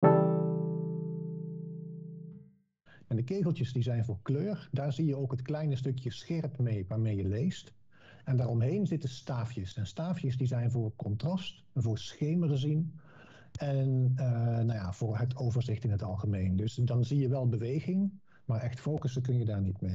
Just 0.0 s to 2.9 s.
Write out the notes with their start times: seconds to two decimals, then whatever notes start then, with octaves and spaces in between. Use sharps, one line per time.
0.03 C#3 E3 G3 A4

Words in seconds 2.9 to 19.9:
En de kegeltjes die zijn voor kleur. Daar zie je ook het kleine stukje scherp mee waarmee je leest. En daaromheen zitten staafjes. En staafjes die zijn voor contrast, voor schemeren zien. En uh, nou ja, voor het overzicht in het algemeen. Dus dan zie je wel beweging, maar echt focussen kun je daar niet mee.